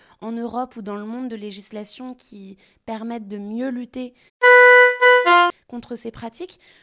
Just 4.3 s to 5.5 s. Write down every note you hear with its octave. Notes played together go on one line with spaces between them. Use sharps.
B4
B4
F4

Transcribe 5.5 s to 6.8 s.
contre ces pratiques?